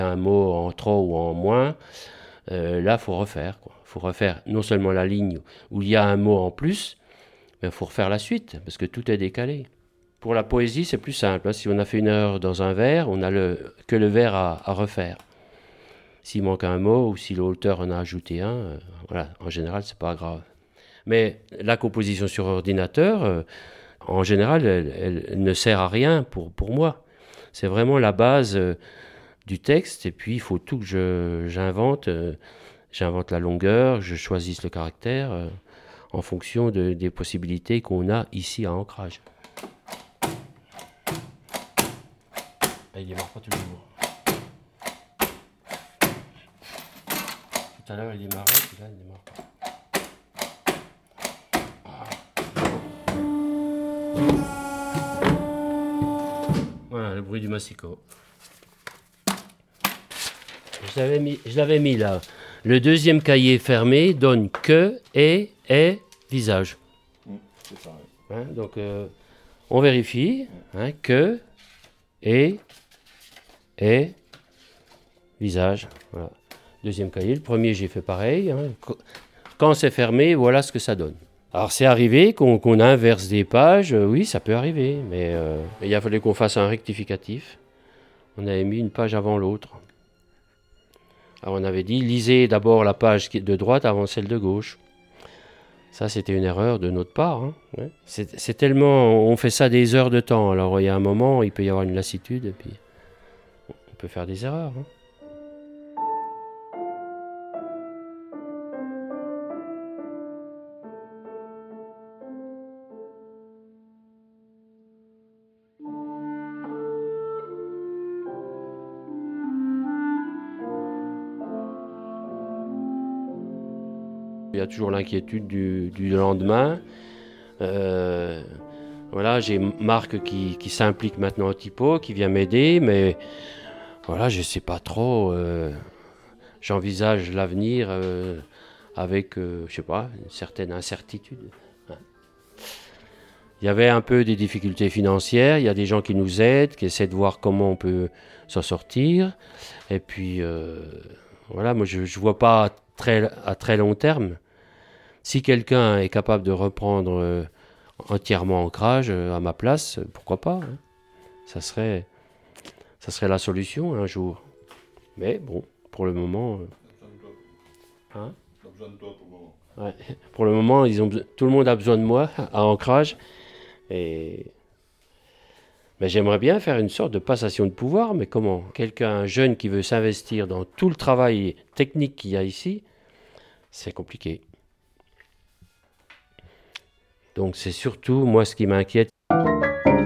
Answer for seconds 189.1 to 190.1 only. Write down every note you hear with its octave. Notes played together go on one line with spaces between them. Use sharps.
E3 B4 F5 F#5 D6
D2 A#4 E5 C6 A#6
C#5 D6 G#6 B6
C#2 G3 D4 C5 A#5 D7